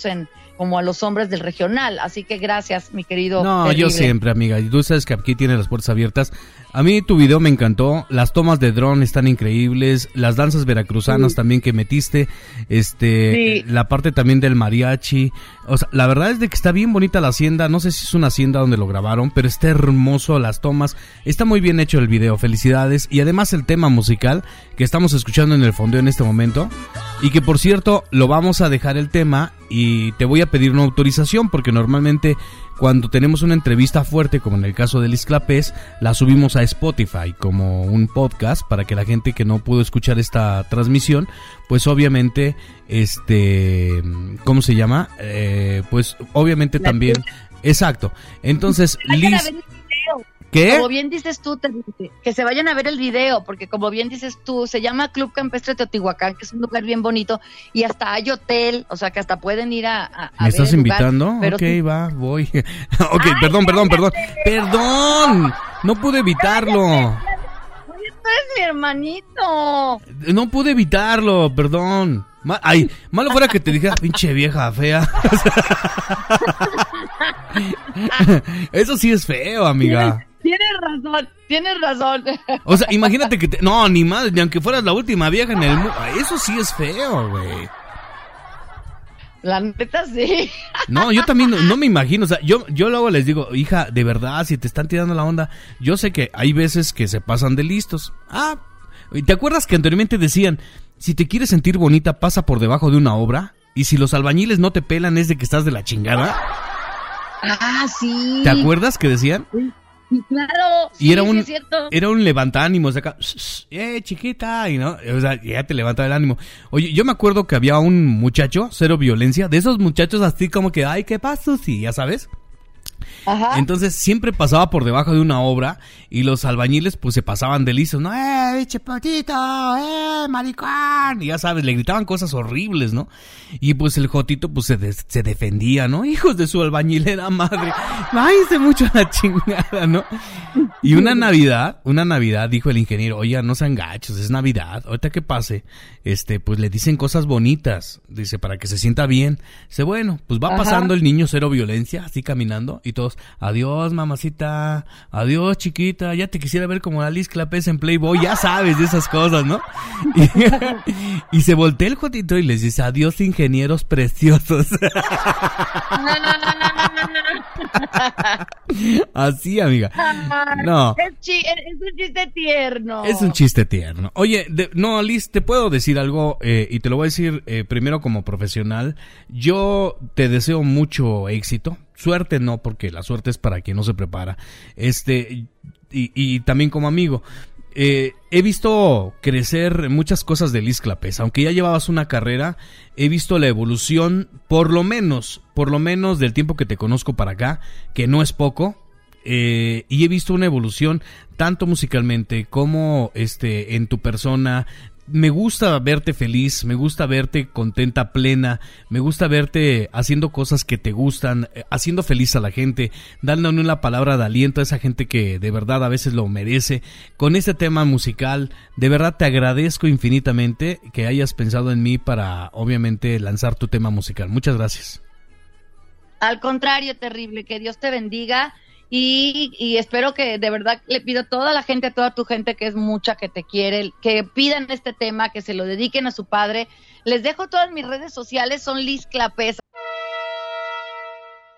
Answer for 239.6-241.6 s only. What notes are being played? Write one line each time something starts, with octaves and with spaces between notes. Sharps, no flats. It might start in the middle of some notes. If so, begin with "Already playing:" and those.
A#4 E5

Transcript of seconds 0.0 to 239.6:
en, como a los hombres del regional. Así que gracias, mi querido. No, yo siempre, amiga. Y tú sabes que aquí tiene las puertas abiertas. A mí tu video me encantó. Las tomas de dron están increíbles. Las danzas veracruzanas también que metiste. Este, la parte también del mariachi. O sea, la verdad es de que está bien bonita la hacienda. No sé si es una hacienda donde lo grabaron, pero está hermoso las tomas. Está muy bien hecho el video. Felicidades. Y además el tema musical que estamos escuchando en el fondo en este momento. Y que por cierto, lo vamos a dejar el tema y te voy a pedir una autorización porque normalmente cuando tenemos una entrevista fuerte, como en el caso de Liz Clapés, la subimos a Spotify como un podcast para que la gente que no pudo escuchar esta transmisión, pues obviamente, este, ¿cómo se llama? Eh, pues obviamente también, exacto. Entonces, Liz... ¿Qué? Como bien dices tú, que se vayan a ver el video, porque como bien dices tú, se llama Club Campestre Teotihuacán, que es un lugar bien bonito, y hasta hay hotel, o sea que hasta pueden ir a. ¿Me estás invitando? ok, va, voy. ok, perdón, perdón, perdón. ¡Perdón! No pude evitarlo. Tú eres mi hermanito. No pude evitarlo, perdón. Ay, malo fuera que te dijera, pinche vieja fea. Eso sí es feo, amiga. Tienes razón, tienes razón. O sea, imagínate que te... No, ni más, ni aunque fueras la última vieja en el mundo. Eso sí es feo, güey. La neta sí. No, yo también no, me imagino. O sea, yo, yo luego les digo, hija, de verdad, si te están tirando la onda, yo sé que hay veces que se pasan de listos. Ah, ¿te acuerdas que anteriormente decían, si te quieres sentir bonita, pasa por debajo de una obra? Y si los albañiles no te pelan, es de que estás de la chingada. Ah, sí. ¿Te acuerdas que decían? Claro, y era un, era un sea, eh, chiquita, y no, o sea, ya te levanta el ánimo. Oye, yo me acuerdo que había un muchacho, cero violencia, de esos muchachos así como que, ay, ¿qué pasó? Sí, ya sabes. Entonces siempre pasaba por debajo de una obra y los albañiles pues se pasaban de lisos, ¿no? ¡Eh, chepatito! ¡Eh, maricón! Y ya sabes, le gritaban cosas horribles, ¿no? Y pues el Jotito pues se, se defendía, ¿no? Hijos de su albañilera madre, váyanse mucho a la chingada, ¿no? Y una Navidad, una Navidad, dijo el ingeniero, oye, no sean gachos, es Navidad, ahorita que pase, este, pues le dicen cosas bonitas, dice, para que se sienta bien. Dice, bueno, pues va pasando el niño cero violencia, así caminando, y todos, adiós mamacita, adiós chiquita, ya te quisiera ver como Alice Clapés en Playboy, ya sabes de esas cosas, ¿no? Y, se voltea el jotito y les dice, adiós ingenieros preciosos. No, no, no, no, no, no. Así, amiga. No. Es, un chiste tierno. Es un chiste tierno. Oye, no, Liz, te puedo decir algo eh, y te lo voy a decir eh, primero como profesional. Yo te deseo mucho éxito. Suerte no, porque la suerte es para quien no se prepara. Este, y, y también como amigo. Eh, he visto crecer muchas cosas de Liz Clapés. Aunque ya llevabas una carrera, he visto la evolución, por lo menos, por lo menos del tiempo que te conozco para acá, que no es poco. Eh, y he visto una evolución tanto musicalmente como este en tu persona me gusta verte feliz, me gusta verte contenta, plena, me gusta verte haciendo cosas que te gustan, eh, haciendo feliz a la gente, dándole una palabra de aliento a esa gente que de verdad a veces lo merece. Con este tema musical, de verdad te agradezco infinitamente que hayas pensado en mí para obviamente lanzar tu tema musical. Muchas gracias. Al contrario, terrible, que Dios te bendiga y, espero que de verdad le pido a toda la gente, a toda tu gente que es mucha, que te quiere, que pidan este tema, que se lo dediquen a su padre. Les dejo todas mis redes sociales, son Liz Clapés.